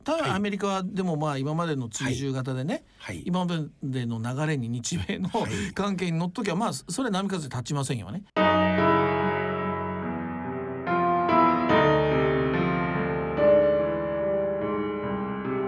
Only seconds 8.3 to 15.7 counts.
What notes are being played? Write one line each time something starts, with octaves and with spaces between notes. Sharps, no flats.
F#2 D#4
C#3 E4
F#3
F#2
E2
C3
F3 F4
E2 E4
D2 D#4
C3
F3
D2
G#2 D4
E3
G3
G#2
C2
C3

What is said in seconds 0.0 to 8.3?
対アメリカはでもまあ今までの追従型でね、はい。今までの流れに日米の、はい。関係に乗っときゃまあそれは波風立ちませんよね。